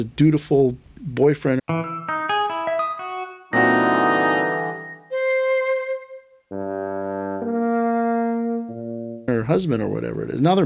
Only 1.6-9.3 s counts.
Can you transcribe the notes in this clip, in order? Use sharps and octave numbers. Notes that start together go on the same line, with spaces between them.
E3
E6
D#4
G#4
E4
E5
D#6
F#4
A#2 D3 E3 G3 C4 D#4 F#4 A#6
C5
G2
A#3
A#2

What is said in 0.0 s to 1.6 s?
dutiful boyfriend